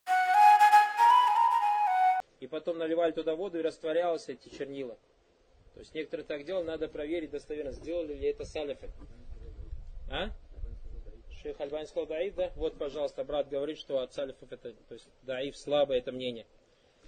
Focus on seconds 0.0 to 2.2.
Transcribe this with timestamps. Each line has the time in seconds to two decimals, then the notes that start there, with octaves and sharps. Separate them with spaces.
0.09 F#5
0.34 G#5
0.60 G#5
0.72 G#5
0.98 A#5
1.10 B5
1.28 G#5
1.36 A#5
1.51 A#5
1.61 G#5
1.87 F#5